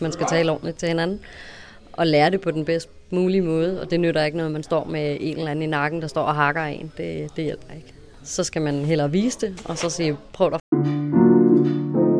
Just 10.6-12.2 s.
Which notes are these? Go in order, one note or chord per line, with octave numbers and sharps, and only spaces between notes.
D3
F#3 A#3 D4 F4
D3
F3 A3 C4 D#4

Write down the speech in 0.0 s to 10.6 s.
man skal tale ordentligt til hinanden og lære det på den bedst mulige måde, og det nytter ikke noget, man står med en eller anden i nakken, der står og hakker en. Det, det hjælper ikke. Så skal man hellere vise det, og så sige, prøv dig